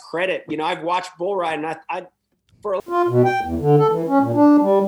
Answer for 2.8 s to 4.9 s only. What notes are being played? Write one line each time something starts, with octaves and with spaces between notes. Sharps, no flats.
F4
B2
G5
E2
D3
A4
E3
C#4
A#2
D4
G3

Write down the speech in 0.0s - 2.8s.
credit. You know, I've watched bull ride, and I, I, for a